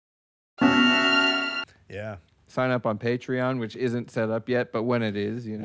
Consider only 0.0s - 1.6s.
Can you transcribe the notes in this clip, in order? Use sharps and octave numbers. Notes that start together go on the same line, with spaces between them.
B3 C#4 F#4 E5 A5 F6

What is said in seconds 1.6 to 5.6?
Yeah. sign up on Patreon, which isn't set up yet, but when it is, you know,